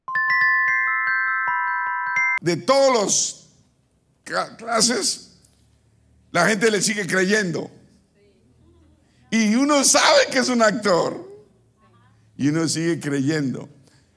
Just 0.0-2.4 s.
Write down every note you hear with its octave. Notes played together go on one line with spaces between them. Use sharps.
C6
A6
C6 B6
A6
C6
G6 C7
E6
G6
E6
B5
G6
B5
G6
C7